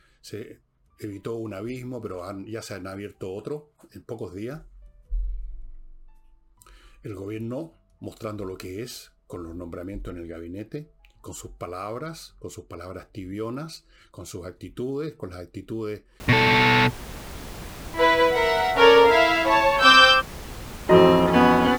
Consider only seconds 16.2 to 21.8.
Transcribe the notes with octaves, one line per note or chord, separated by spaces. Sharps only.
B2 A4
E4 B4
A#4 E5 F#5
C#4 A4 A#4 C#5 D5
E4 E5 F5
C#5 A5
C4 D6 E6 G6
A1 F2 C4 E4 F#4 A4 D#5
B3 C#4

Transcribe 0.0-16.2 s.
se evitó un abismo, pero ya se han abierto otro en pocos días. El gobierno mostrando lo que es, con los nombramientos en el gabinete, con sus palabras, con sus palabras tibionas, con sus actitudes, con las actitudes